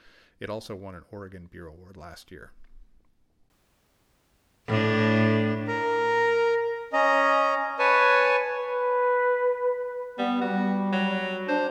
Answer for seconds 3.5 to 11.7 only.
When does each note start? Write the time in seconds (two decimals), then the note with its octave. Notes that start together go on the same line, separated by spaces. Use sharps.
4.67 A2 D4
5.68 A#4 A#5
6.93 C#4 D#5 A#5
7.79 B4 C#5 G#5 A5
8.60 B4
10.19 G3 B3
10.41 G3 F#4
10.93 F#3
11.49 D4 C5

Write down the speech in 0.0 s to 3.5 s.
It also won an Oregon Beer Award last year.